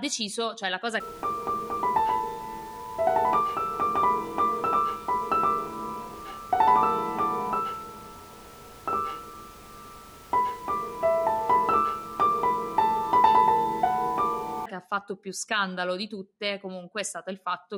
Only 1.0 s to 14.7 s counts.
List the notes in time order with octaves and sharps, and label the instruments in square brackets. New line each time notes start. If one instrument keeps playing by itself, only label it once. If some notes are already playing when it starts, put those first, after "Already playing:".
Already playing: [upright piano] E6
D6
D6
D6
B5
A5
B5
E5
F#5
A5
B5
D6
E6
D6
D6
B5
D6
E6
D6
B5
E6
D6
F#5
A5
B5
D6
E6
D6
E6
E6
D6
B5
D6
E5
A5
B5
E6
D6
D6
B5
A5
B5
A5
B5
A5
F#5
D6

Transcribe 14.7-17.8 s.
che ha fatto più scandalo di tutte comunque è stato il fatto